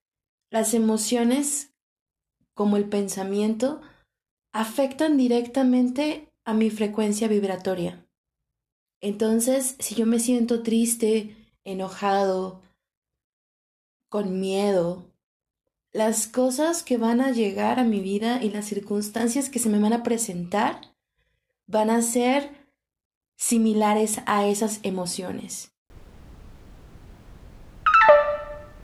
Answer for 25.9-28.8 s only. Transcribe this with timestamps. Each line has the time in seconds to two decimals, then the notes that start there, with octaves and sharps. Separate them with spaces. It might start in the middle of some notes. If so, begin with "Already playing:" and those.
27.86 D#6
27.94 E6
28.01 A5
28.09 D5